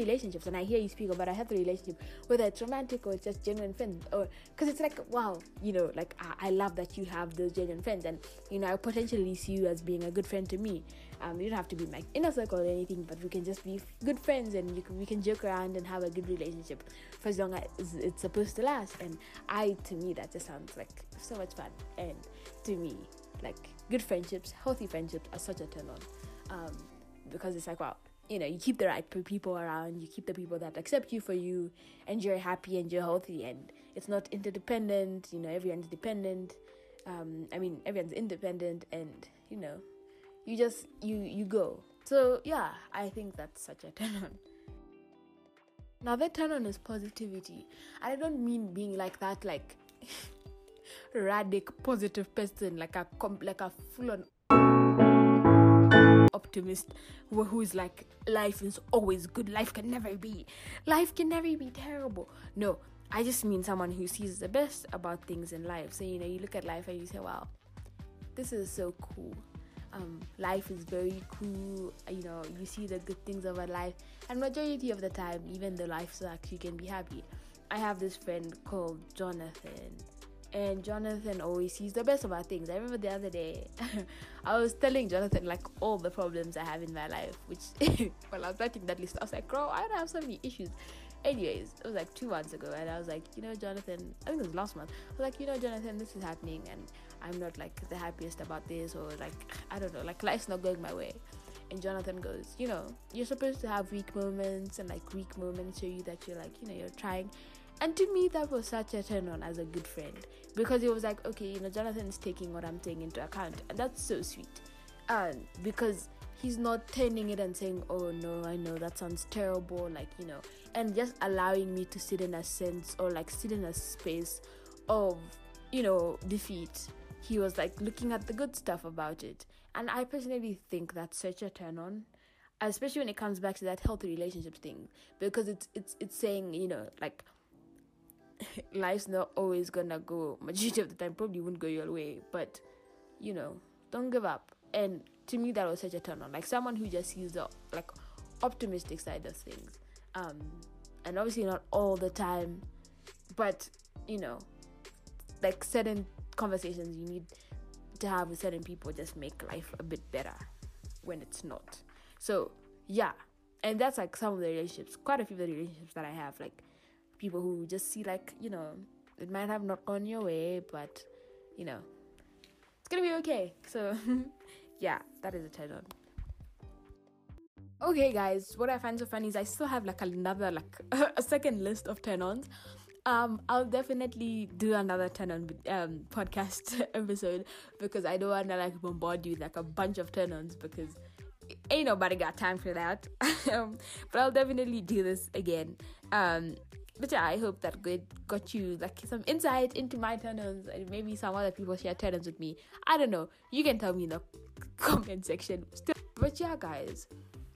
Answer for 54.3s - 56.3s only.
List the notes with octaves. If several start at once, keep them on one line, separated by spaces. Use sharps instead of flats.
B2 A3 C#4 C#6 E6
B2 A3 C#4
A2 E3 A3 C#4
A2 E3 A3 C#4 F#6 A6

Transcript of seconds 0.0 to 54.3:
relationships and i hear you speak about a healthy relationship whether it's romantic or it's just genuine friends or because it's like wow you know like I, I, love that you have those genuine friends and you know i potentially see you as being a good friend to me. Um you don't have to be my inner circle or anything but we can just be good friends and you can, we can joke around and have a good relationship for as long as it's supposed to last. And i to me that just sounds like so much fun. And to me like good friendships healthy friendships are such a turn on um because it's like wow you know you keep the right people around you keep the people that accept you for you and you're happy and you're healthy and it's not interdependent you know everyone's dependent. Um i mean everyone's independent and you know you just you you go. So yeah i think that's such a turn on. Now that turn on is positivity. I don't mean being like that like radic positive person like a like a full-on